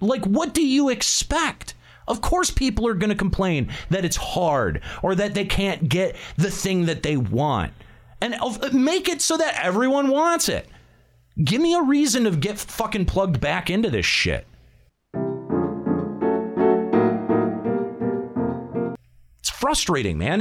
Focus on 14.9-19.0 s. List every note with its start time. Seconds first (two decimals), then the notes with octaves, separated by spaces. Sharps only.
15.14 C3 E3 G3
15.50 F2 D3 F3 G#3 C#4
15.86 F2 D3 F3 G#3 C#4
16.21 F#3 A3 C#4 F#4 A4
16.57 F#3 A3 C#4 F#4 A4
16.92 A2 F#3 A#3 D#4
17.29 A2 F#3 A#3 D#4
17.65 B2 G3 A#3
18.00 B2 G3 A#3
18.36 F2 C3 F3 A#3
18.72 C3 F3 A#3